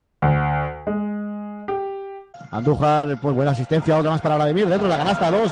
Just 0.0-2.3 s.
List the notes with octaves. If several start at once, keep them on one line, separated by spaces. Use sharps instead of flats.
D2
G#3
G4